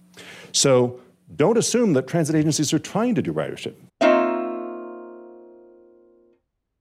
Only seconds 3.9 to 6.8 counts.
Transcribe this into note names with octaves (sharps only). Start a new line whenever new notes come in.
A#3 C4 D#4 F4 C#5 E5